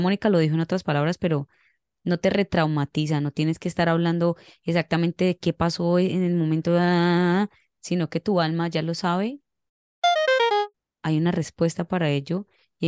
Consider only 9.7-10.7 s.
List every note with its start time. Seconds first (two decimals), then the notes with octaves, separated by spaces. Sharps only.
10.04 F5
10.15 D#5
10.27 C5
10.40 A#4
10.51 G#4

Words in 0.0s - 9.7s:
Mónica lo dijo en otras palabras, pero no te retraumatiza, no tienes que estar hablando exactamente de qué pasó en el momento, ah, sino que tu alma ya lo sabe,